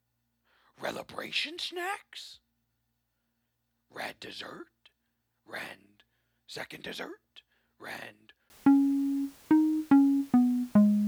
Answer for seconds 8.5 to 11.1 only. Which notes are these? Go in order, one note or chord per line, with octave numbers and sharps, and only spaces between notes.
C#4
D#4
C#4
B3
G#3